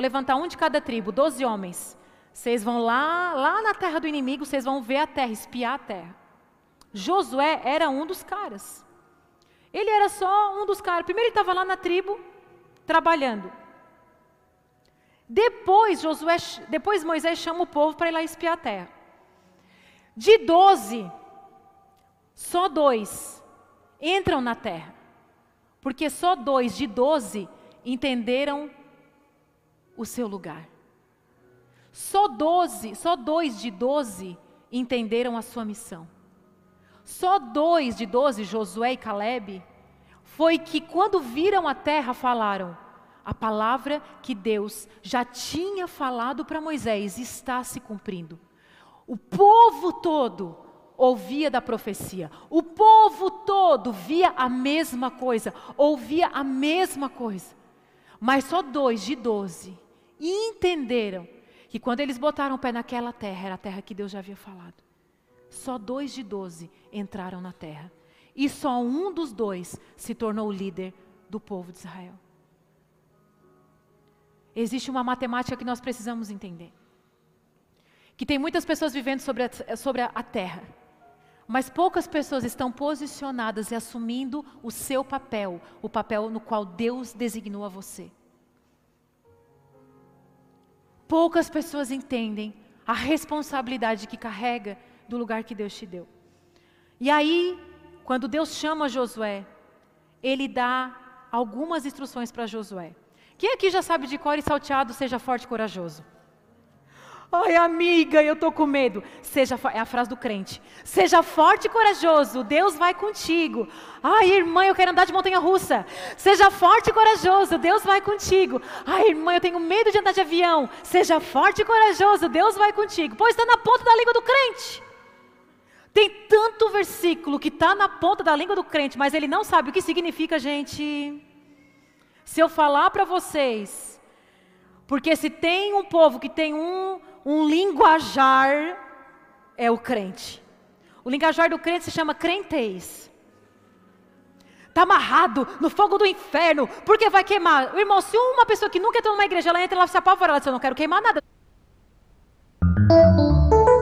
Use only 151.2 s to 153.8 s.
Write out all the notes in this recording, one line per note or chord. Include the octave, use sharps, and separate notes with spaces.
F2
G#2
E4
F#2
D4
D2
A4
B4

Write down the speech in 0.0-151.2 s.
levantar um de cada tribo, doze homens. Vocês vão lá, lá na terra do inimigo, vocês vão ver a terra, espiar a terra. Josué era um dos caras. Ele era só um dos caras. Primeiro ele estava lá na tribo, trabalhando. Depois, Josué, depois Moisés chama o povo para ir lá espiar a terra. De doze, só dois entram na terra. Porque só dois de doze entenderam o seu lugar. Só doze, só dois de doze entenderam a sua missão. Só dois de doze, Josué e Caleb, foi que quando viram a terra falaram: a palavra que Deus já tinha falado para Moisés está se cumprindo. O povo todo ouvia da profecia, o povo todo via a mesma coisa, ouvia a mesma coisa. Mas só dois de doze entenderam que quando eles botaram o pé naquela terra, era a terra que Deus já havia falado. Só dois de doze entraram na terra. E só um dos dois se tornou o líder do povo de Israel. Existe uma matemática que nós precisamos entender. Que tem muitas pessoas vivendo sobre a, sobre a terra, mas poucas pessoas estão posicionadas e assumindo o seu papel, o papel no qual Deus designou a você. Poucas pessoas entendem a responsabilidade que carrega do lugar que Deus te deu. E aí, quando Deus chama Josué, ele dá algumas instruções para Josué. Quem aqui já sabe de cor e salteado, seja forte e corajoso? Ai, amiga, eu tô com medo. Seja, é a frase do crente. Seja forte e corajoso, Deus vai contigo. Ai, irmã, eu quero andar de montanha russa. Seja forte e corajoso, Deus vai contigo. Ai, irmã, eu tenho medo de andar de avião. Seja forte e corajoso, Deus vai contigo. Pois está na ponta da língua do crente. Tem tanto versículo que está na ponta da língua do crente, mas ele não sabe o que significa, gente. Se eu falar para vocês, porque se tem um povo que tem um, um linguajar, é o crente. O linguajar do crente se chama crentez. Está amarrado no fogo do inferno, porque vai queimar. Irmão, se uma pessoa que nunca entrou numa igreja, ela entra lá se apavora, ela diz, eu não quero queimar nada,